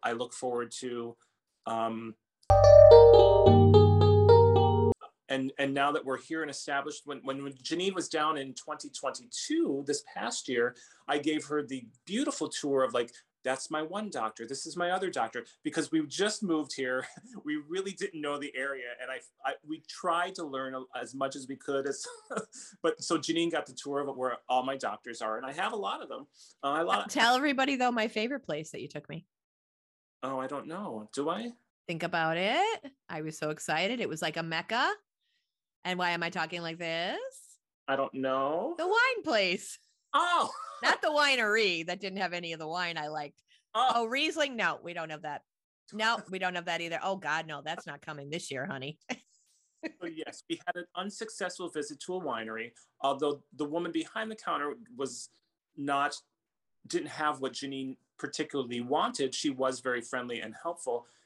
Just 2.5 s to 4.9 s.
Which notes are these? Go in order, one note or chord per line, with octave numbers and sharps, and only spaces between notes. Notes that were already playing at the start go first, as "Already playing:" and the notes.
Already playing: G#1 G2 D5 D#5 G5
D5
A#4
G#4
G4
G2 D#3 A#3 G4
G#4
G#4
A#4
G4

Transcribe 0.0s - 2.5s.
I look forward to um,